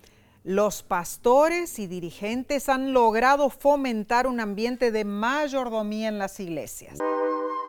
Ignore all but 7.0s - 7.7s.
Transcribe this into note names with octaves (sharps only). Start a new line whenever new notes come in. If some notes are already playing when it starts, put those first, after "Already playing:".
Already playing: D#4 G4 B4 C6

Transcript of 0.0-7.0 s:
los pastores y dirigentes han logrado fomentar un ambiente de mayordomía en las iglesias.